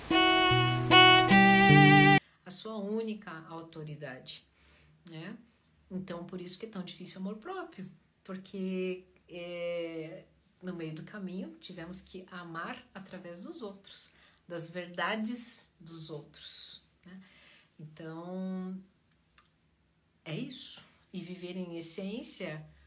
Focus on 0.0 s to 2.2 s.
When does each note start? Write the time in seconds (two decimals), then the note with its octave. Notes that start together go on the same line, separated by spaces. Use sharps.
0.11 E4 F#4
0.51 B2
0.90 E4 F#4
1.30 G3 G4
1.69 D3